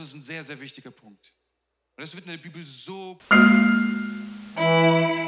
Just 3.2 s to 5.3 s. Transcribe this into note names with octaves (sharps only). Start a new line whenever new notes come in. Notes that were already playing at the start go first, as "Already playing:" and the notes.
G#3 A#3 F#4 F6 C7
E3 E4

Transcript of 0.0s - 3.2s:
ist ein sehr, sehr wichtiger Punkt. Und das wird in der Bibel so